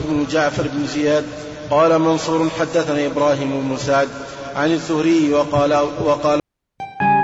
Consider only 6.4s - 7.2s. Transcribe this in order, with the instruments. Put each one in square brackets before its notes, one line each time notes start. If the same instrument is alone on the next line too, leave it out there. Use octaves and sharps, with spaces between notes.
[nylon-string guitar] G5
[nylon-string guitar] C#3 G3 G4 [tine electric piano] G#5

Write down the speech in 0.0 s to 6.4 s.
بن جعفر بن زياد قال منصور حدثنا إبراهيم بن سعد عن الزهري وقال وقال